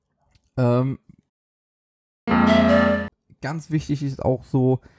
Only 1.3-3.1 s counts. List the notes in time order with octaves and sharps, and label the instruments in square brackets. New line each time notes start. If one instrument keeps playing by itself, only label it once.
[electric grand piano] F2 G#3 A#3
[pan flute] E5
D5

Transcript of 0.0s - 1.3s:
Ähm,